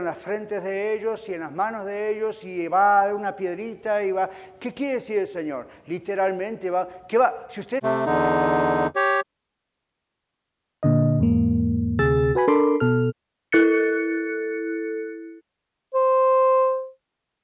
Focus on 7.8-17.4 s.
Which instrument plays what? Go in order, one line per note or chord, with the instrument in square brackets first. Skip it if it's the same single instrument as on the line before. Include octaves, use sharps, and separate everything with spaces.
[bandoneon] C3 A3
E2 D3 D#4
G4 C#5
[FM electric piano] A#2 D3 D#5
E2 G#2 A#3
D2 C3 G#4 E6 A6
F#4 B4 G#5 B5
D4 A4 A#4 B5 C6 D6
B2 A4 F6
[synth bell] E4 A4 F#6 A6 C#7
[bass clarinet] C5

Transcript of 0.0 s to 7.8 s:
las frentes de ellos y en las manos de ellos y va a una piedrita y va... ¿Qué quiere decir el Señor? Literalmente va... ¿qué va? Si usted